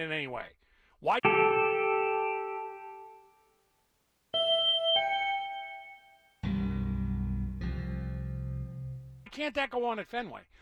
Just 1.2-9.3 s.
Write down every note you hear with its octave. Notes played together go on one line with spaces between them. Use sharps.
G4 A4
E5 G7
G5 C#7
B1 F#2 D#3 G3
C2 C3 F3